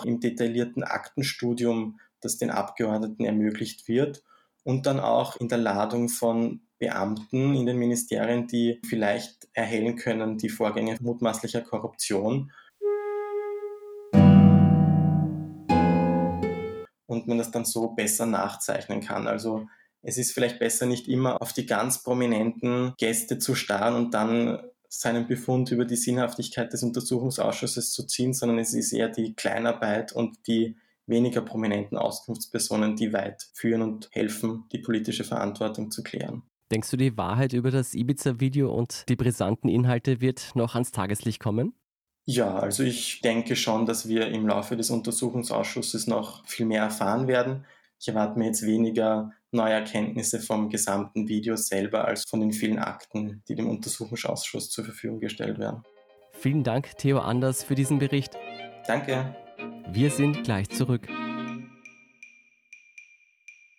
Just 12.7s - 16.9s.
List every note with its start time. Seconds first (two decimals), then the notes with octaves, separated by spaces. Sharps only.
12.81 G#4
14.13 G2 D#3 F#3 A#3 B3 E4
15.69 F2 B3 E4 C5 G#5
16.43 A4